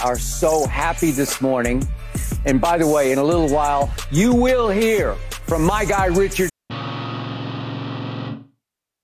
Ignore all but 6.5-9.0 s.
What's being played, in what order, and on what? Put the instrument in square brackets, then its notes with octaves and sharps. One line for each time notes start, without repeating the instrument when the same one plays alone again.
[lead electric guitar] A#2 C#3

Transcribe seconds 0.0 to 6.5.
are so happy this morning. And by the way, in a little while, you will hear from my guy Richard